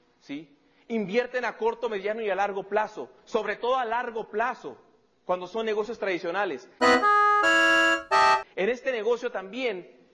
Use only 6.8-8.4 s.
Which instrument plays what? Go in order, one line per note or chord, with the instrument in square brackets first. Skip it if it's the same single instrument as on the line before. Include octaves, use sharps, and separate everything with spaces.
[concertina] B3 C4 E4 B4 D#5 F#6
G#4
E4 C#5 F6
G4 D#5 E5 A5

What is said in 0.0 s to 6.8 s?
¿sí? Invierten a corto, mediano y a largo plazo, sobre todo a largo plazo, cuando son negocios tradicionales.